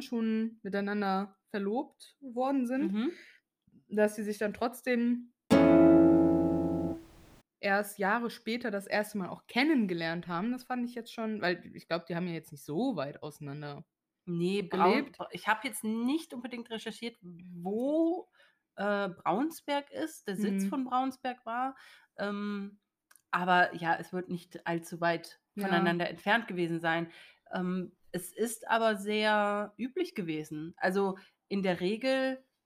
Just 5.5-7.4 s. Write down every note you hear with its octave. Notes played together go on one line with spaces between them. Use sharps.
F2 E3 B3 C#4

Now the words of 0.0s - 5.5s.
schon miteinander verlobt worden sind, Mhm. dass sie sich dann trotzdem